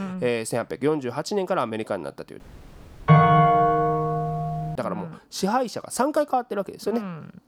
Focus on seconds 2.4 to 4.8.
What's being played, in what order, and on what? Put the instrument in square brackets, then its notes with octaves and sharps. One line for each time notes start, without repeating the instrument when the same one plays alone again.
[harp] D#3 F5 F#5 A#5 C#6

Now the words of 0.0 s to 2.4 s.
えー1848年からアメリカになったという。